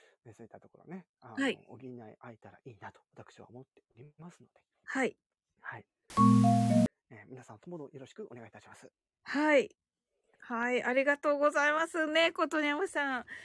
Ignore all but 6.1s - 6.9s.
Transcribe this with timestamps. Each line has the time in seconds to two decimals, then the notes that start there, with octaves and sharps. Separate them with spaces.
6.17 A#2 G#3 B3 C#6
6.44 F5
6.70 F#3 A#3 D#5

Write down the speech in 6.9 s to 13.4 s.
えー皆さんともどよろしくお願いいたします。はい。はい。ありがとうございますね。ことにゃむさん。